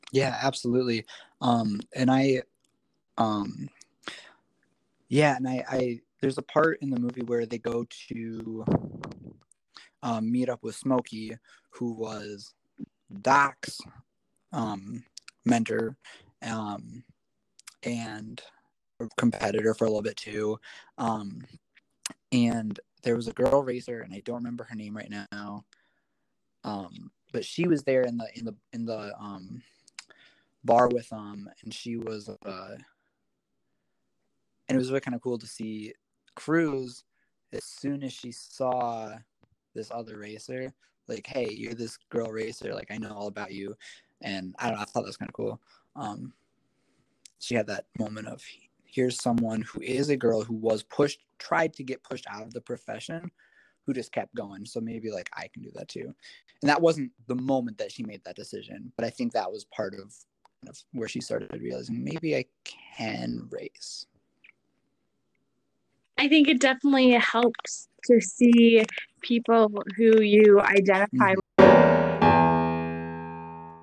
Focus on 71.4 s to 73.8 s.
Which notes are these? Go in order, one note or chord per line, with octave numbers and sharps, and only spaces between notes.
E2 G3 A#3 B3 C#4
E2